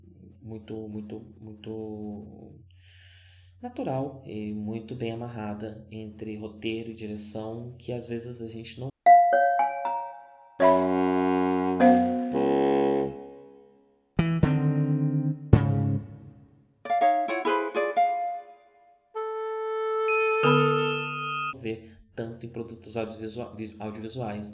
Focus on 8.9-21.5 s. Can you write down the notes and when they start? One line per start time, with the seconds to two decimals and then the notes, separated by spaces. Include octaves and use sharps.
9.06 F5
9.33 C#5
9.59 G#5
9.85 A#5
10.60 F#2 C#5 E5 B5
11.80 B3 C5 F5
12.33 C#2
14.19 E3
14.43 D3 D#3 A3 C4
15.53 G#2 C#3
16.85 D5 F5
17.01 D#4 C#5 E5 F5
17.28 E4 F4 C#5 F#5
17.45 E4 G#4 B4 C5
17.75 F4 G#4 D5
17.97 F5
19.16 A4
20.08 D#7
20.43 D3 B3 B5 D#6 F6 E7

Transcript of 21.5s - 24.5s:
vê tanto em produtos audiovisuais.